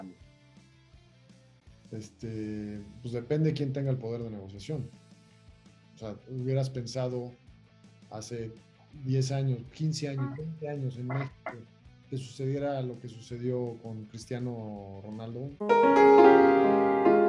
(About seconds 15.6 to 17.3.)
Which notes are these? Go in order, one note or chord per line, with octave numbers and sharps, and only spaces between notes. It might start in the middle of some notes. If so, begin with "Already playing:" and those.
Already playing: G#3
A#4
C#4
G#4
F4
C#4 G4
G#3
G#3 F4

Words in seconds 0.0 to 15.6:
mí. Este, pues depende de quién tenga el poder de negociación. O sea, hubieras pensado hace 10 años, 15 años, 20 años en México que sucediera lo que sucedió con Cristiano Ronaldo